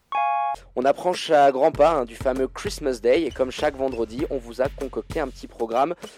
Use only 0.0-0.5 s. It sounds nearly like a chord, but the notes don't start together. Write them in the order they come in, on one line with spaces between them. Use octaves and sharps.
C#6 G#5 F5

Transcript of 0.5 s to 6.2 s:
On approche à grands pas hein, du fameux Christmas Day et comme chaque vendredi, on vous a concocté un petit programme